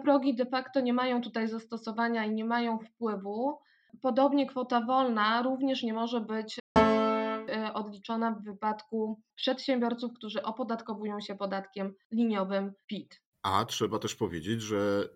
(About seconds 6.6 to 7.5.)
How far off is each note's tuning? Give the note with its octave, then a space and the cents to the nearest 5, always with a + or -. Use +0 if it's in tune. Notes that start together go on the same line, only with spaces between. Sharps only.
A3 +0 C#4 -45 A4 +0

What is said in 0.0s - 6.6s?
progi de facto nie mają tutaj zastosowania i nie mają wpływu. Podobnie kwota wolna również nie może być